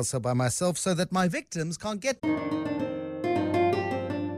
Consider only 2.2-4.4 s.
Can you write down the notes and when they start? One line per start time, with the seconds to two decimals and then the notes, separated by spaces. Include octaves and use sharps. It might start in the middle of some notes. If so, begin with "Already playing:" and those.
2.23 F2 D#3 D#4
2.37 D4
2.51 D#4
2.65 D4
2.79 C4
3.24 F4
3.35 G2 F3 D#4
3.54 F4
3.73 G4
3.91 C4
4.10 D4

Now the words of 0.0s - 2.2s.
cell by myself so that my victims can't get